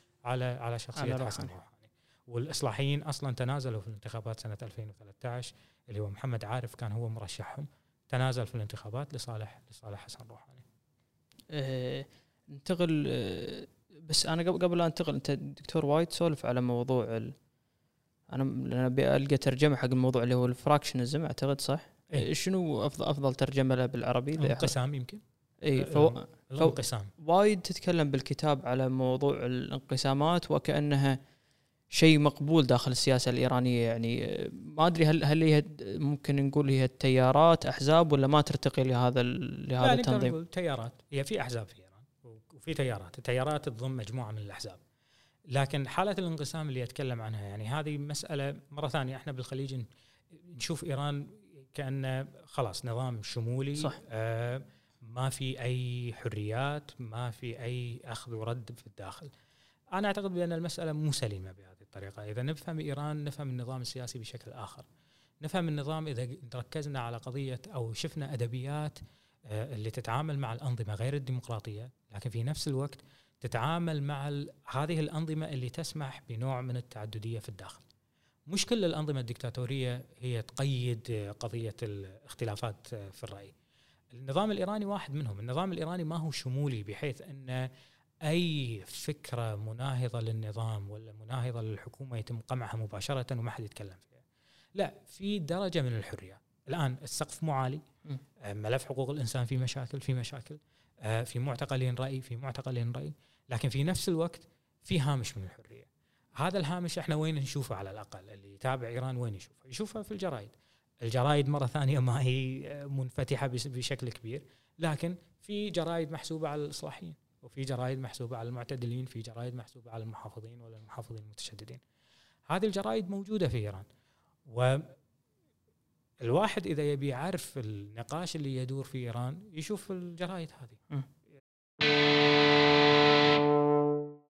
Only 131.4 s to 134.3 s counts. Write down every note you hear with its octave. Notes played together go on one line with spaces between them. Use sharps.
D3 A3 B3